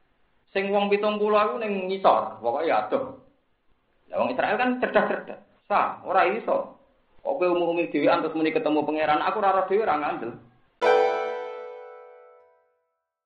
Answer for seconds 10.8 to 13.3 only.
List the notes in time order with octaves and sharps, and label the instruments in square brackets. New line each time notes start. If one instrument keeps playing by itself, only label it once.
[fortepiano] A4 B4 D5 E5 F#5 G5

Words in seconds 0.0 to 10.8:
Sing wong 70 aku ning ngisor, pokoke ya. Lah wong Israel kan cerdas-cerdas. Sah, ora iso. Kok kowe umi-umi dhewe antus muni ketemu pangeran, aku ora ora dhewe ora ngandel.